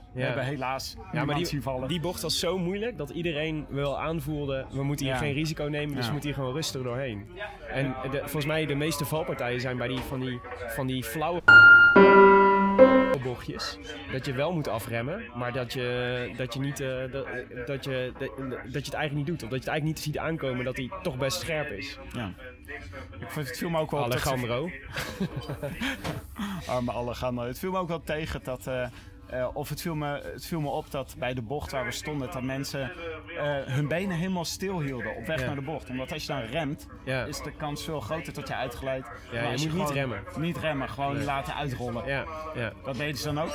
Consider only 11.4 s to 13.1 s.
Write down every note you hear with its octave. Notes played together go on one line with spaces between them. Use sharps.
F6
G3
C4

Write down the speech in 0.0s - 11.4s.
We hebben helaas Ja, maar zien die, vallen. die bocht was zo moeilijk dat iedereen wel aanvoelde... we moeten hier geen risico nemen, dus we moeten hier gewoon rustig doorheen. En de, volgens mij de meeste valpartijen zijn bij die, van, die, van die flauwe